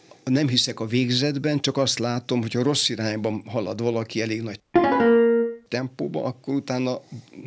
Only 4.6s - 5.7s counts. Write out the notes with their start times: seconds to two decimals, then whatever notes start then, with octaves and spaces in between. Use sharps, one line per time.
4.76 F4
4.84 C#4
4.92 B4
5.00 A#3